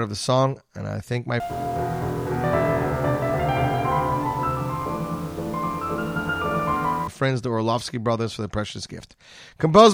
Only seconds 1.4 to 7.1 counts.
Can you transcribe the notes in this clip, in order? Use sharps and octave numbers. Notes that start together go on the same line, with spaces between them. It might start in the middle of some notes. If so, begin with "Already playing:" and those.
Already playing: F5
E1
E2 B2
E1
E2 B2
D5
E1 E5
D2 C3
E1 D5
E5
D2 C3
F5
G5
E1 F5
G5
D2 C3 C6
B5
E1 B5
A5
B5
D2 C3
E6
F2 D6
C6
E3 A3 D4 D6
F2
E3 A3 D4
C6
F2 D6
E6
E3 A3 D4
F6
F2 F6
F6
E3 A3 D4 D6
D6
E2 C6
B5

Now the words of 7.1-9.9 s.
friends, the Orlovsky brothers, for the precious gift. Composed